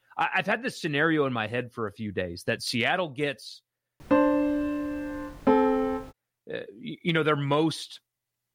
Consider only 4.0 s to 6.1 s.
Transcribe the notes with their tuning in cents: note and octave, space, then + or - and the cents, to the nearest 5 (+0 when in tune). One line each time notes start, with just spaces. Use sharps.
D4 +0 C5 +0
C4 +0 A4 -30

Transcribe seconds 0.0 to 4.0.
I, have had this scenario in my head for a few days that Seattle gets,